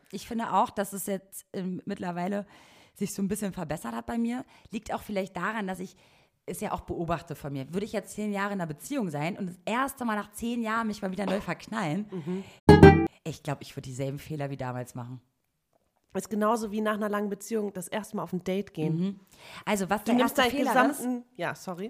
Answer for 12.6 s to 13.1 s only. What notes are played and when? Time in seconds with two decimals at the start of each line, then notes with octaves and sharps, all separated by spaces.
12.69 G#4
12.83 G4